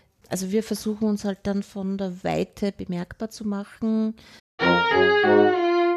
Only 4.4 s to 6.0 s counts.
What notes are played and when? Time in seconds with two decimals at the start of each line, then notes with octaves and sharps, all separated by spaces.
4.60 F2 A#4
4.91 F#2 G#4
5.23 G#2 F#4
5.55 F4